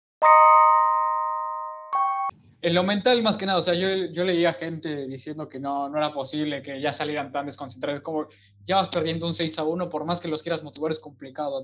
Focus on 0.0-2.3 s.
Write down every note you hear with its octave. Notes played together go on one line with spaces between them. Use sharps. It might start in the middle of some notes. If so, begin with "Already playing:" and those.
D#5 A#5 C6 D#6 A#6 C#7
G5 C#6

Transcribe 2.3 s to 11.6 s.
en lo mental más que nada, o sea, yo, yo leía gente diciendo que no, no era posible que ya salieran tan desconcentrados, como ya vas perdiendo un 6 a 1, por más que los quieras motivar es complicado